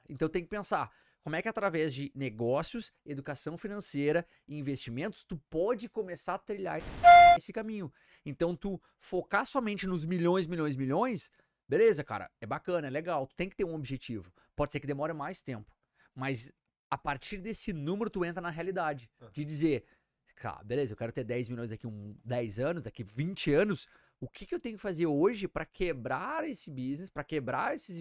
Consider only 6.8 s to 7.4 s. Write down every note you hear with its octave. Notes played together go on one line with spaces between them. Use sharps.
F5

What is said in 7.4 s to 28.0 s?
esse caminho? Então tu focar somente nos milhões, milhões, milhões, beleza, cara, é bacana, é legal, tu tem que ter um objetivo. Pode ser que demore mais tempo, mas a partir desse número tu entra na realidade de dizer, cara, beleza, eu quero ter 10 milhões daqui um 10 anos, daqui 20 anos, o que, que eu tenho que fazer hoje para quebrar esse business, para quebrar esses